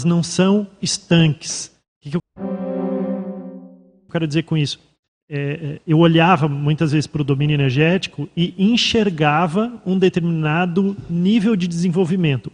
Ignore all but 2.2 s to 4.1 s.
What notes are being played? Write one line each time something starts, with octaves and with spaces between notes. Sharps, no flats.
F#3 G3 C4